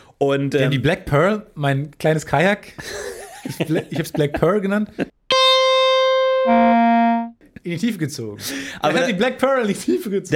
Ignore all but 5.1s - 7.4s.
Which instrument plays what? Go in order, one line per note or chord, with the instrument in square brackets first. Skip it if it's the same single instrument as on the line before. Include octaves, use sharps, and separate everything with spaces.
[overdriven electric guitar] C5
[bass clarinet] A#3